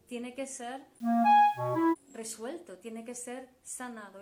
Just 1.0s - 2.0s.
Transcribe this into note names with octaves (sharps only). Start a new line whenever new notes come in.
A#3
G#5
B2
E4